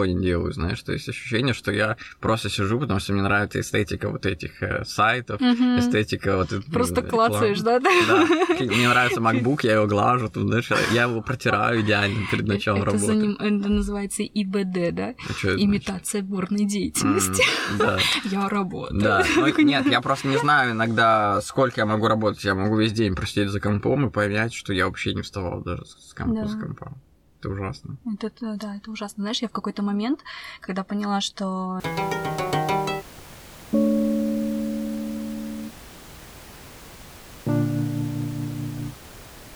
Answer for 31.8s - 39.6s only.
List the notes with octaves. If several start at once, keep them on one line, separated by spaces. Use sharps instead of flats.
E3
G3
A#4
D#3
F#3
D#3
G3
E5
A3 D4 C#5
A#2 D3 A#3 D4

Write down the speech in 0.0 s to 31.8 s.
не делаю, знаешь. То есть ощущение, что я просто сижу, потому что мне нравится эстетика вот этих э, сайтов, угу. эстетика вот Просто ну, клацаешь, да? Да. Мне нравится MacBook, я его глажу, тут, знаешь, я его протираю идеально перед началом это работы. Ним, это называется ИБД, да? А Имитация бурной деятельности. Да. Я работаю. Да, ну, нет, я просто не знаю иногда, сколько я могу работать. Я могу весь день просидеть за компом и понять, что я вообще не вставал даже с, комп, да. с компом. Это ужасно. Это, да, это ужасно. Знаешь, я в какой-то момент, когда поняла, что